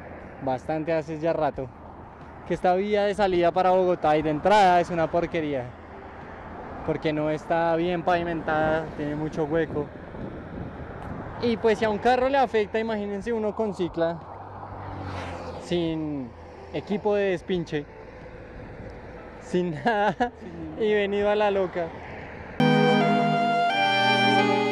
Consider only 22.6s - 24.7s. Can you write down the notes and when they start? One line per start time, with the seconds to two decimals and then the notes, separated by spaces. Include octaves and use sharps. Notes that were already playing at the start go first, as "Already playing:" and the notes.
Already playing: D#3 G#3 B3 G5
23.01 F5
23.70 B2 G#3 D4 G4 G5
24.39 G#4